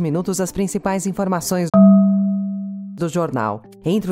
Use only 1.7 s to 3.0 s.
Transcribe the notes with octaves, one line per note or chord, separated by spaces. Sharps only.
G3